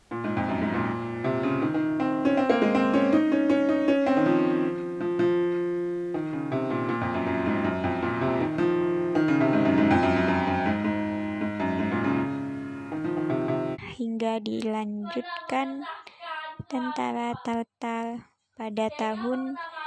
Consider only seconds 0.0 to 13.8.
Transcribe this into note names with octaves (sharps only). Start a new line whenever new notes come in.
A#2
G#2
F2
F#2
G#2
A#2
C3
C#3
D#3
D#3
C4
C#4
C4
A#3
G#3
C4
C#4
D#4
C#4
C#4
D#4
C#4
C4
D#3
F3
F3
F3
D#3
C#3
C3
A#2
A#2
F2
F#2
F#2
G#2
F#2
F2
A#2
C3
D#3
F3
D#3
C#3
C3
G#2
F#2
G#2
F2
F#2
F#2
F#2
F#2
G#2
G#2
G#2
F#2
G#2
A#2
C#3
D#3
F3
D#3
C3
C3